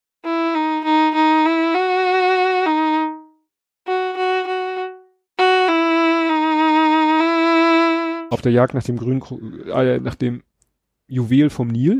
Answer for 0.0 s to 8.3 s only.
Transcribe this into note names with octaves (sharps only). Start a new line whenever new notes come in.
E4
D#4
D#4
D#4
E4
F#4
D#4
F#4
F#4
F#4
F#4
E4
D#4
E4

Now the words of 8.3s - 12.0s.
Auf der Jagd nach dem grünen, äh, nach dem Juwel vom Nil.